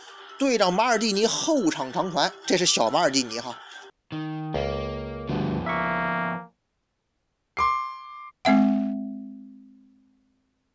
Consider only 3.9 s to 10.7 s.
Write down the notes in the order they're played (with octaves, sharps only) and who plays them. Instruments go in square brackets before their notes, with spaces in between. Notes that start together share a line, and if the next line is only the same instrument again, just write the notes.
[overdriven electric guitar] D#3
[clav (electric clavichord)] C#2 [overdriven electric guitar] A#3
[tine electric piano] D2 G2 [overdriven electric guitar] F3 B3
[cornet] A#3 [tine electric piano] E5 C#6
[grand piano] C6 D6 C7
[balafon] G#3 C4 E5 F#5